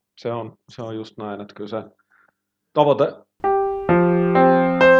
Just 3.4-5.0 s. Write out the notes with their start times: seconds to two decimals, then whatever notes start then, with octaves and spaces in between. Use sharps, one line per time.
3.44 G4
3.89 F3
4.35 C4
4.81 C5